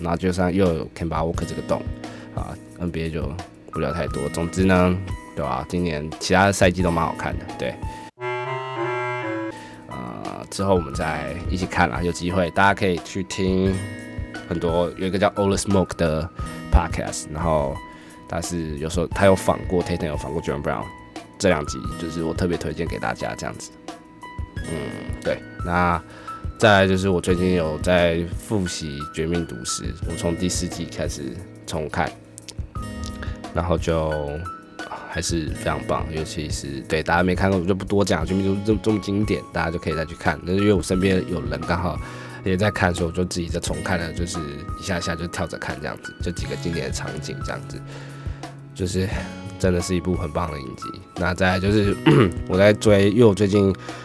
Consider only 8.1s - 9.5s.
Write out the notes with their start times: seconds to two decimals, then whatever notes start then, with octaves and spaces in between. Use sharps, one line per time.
8.20 B2
8.46 C3
8.77 A#2
8.83 B2
9.23 A2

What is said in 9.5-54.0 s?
呃，之后我们再一起看啦，有机会大家可以去听 很多有一个叫 All Smoke 的 Podcast，然后。他是有时候他有访过 Tatum，有访过 John Brown，这两集就是我特别推荐给大家这样子。嗯，对。那再来就是我最近有在复习《绝命毒师》，我从第四季开始重看，然后就还是非常棒。尤其是对大家没看过，我就不多讲，《绝命毒师》这么这么经典，大家就可以再去看。那是因为我身边有人刚好也在看，所以我就自己在重看了，就是一下下就跳着看这样子，就几个经典的场景这样子。就是真的是一部很棒的影集。那再来就是我在追，因为我最近